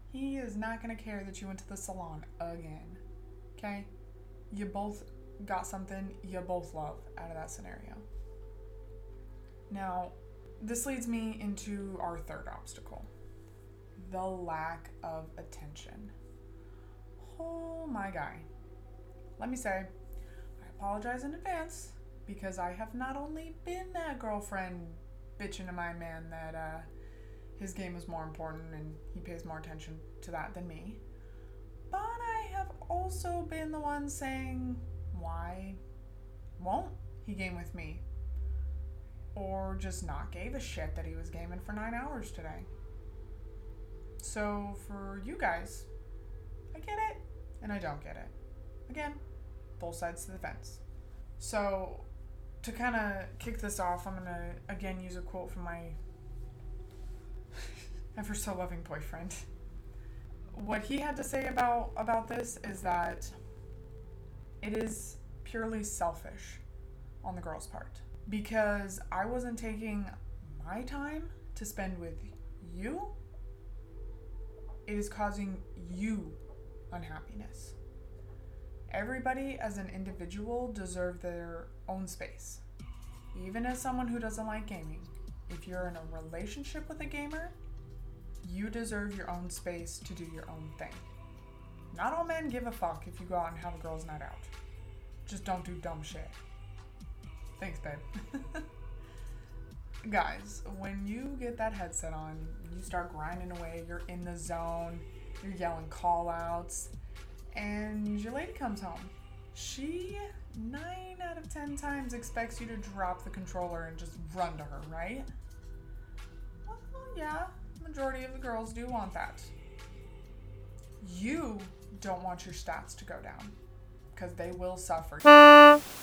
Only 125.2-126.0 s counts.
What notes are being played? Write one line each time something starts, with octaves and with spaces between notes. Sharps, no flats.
D4